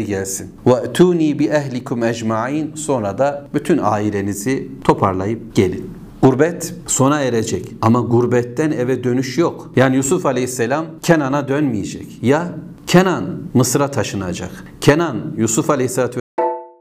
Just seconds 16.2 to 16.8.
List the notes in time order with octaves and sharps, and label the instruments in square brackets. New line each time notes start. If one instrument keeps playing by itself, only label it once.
[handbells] F4 B4 E5 A5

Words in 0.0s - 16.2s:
gelsin. وَاَتُونِي بِاَهْلِكُمْ اَجْمَعِينَ Sonra da bütün ailenizi toparlayıp gelin. Gurbet sona erecek ama gurbetten eve dönüş yok. Yani Yusuf Aleyhisselam Kenan'a dönmeyecek. Ya Kenan Mısır'a taşınacak. Kenan Yusuf Aleyhisselatü